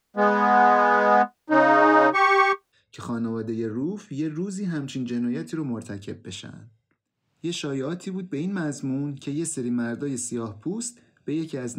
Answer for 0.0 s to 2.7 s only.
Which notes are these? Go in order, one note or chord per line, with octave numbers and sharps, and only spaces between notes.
G#3 B3
C#3 D#4
G4 C#6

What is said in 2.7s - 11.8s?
که خانواده روف یه روزی همچین جنایتی رو مرتکب بشن. یه شایعاتی بود به این مضمون که یه سری مردای سیاه پوست به یکی از